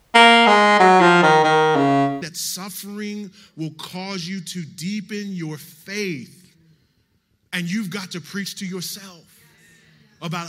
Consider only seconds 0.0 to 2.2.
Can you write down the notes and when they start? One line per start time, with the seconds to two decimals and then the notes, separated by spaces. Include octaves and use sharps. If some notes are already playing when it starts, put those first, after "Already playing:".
0.15 A#3
0.47 G#3
0.80 F#3
1.01 F3
1.23 D#3
1.44 D#3
1.76 C#3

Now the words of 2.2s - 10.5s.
that suffering will cause you to deepen your faith. And you've got to preach to yourself about